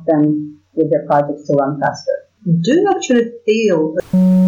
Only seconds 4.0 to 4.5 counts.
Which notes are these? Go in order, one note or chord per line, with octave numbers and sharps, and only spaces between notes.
F#3